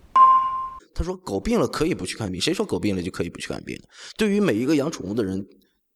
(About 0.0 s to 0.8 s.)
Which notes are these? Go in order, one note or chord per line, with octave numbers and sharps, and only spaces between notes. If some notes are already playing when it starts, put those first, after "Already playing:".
C6